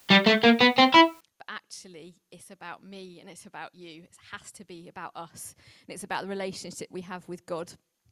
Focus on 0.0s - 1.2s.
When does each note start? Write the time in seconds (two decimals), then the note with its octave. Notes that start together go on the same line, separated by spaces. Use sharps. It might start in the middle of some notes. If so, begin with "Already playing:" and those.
0.10 G3
0.26 A3
0.43 A#3
0.61 B3
0.78 C4
0.94 E4